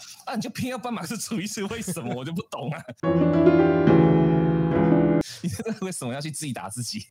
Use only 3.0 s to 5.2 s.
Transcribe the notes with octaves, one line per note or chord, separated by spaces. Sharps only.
F2 E3 C#5
D4
E4
F4
G4
D2 C#3 E3
C#2 C#3 E3 E4
D4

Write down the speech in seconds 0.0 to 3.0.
啊，你就偏要搬马克思主义是为什么？我就不懂啊！